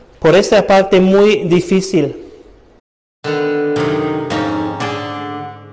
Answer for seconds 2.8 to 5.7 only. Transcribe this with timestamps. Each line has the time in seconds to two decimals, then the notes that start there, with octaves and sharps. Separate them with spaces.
3.24 D3 D#3 B3
3.76 F#2 C3 D#3
4.30 F2 G#2 C#4 D#4
4.80 D3 G#4 D5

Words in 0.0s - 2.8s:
por esa parte muy difícil.